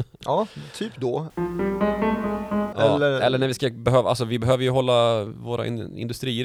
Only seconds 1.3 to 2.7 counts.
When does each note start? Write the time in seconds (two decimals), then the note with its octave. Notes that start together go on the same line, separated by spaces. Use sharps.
1.37 F3
1.59 G3
1.81 G#3
2.02 A3
2.24 G#3
2.51 G#3